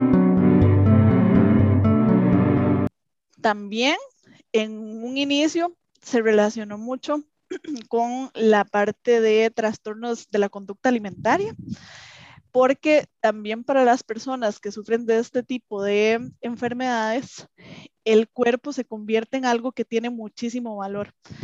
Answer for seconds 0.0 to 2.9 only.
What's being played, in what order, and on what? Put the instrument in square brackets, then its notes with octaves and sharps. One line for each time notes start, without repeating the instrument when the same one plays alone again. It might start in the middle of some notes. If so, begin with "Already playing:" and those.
Already playing: [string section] B2 D3 [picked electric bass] C4
[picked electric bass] F#3
[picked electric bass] G2 [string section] B2 D3
[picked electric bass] G2
[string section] A2 C3 [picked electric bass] A3
[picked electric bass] F#3
G2
G2
[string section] B2 D3 [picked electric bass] A3
[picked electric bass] F#3
G2
G2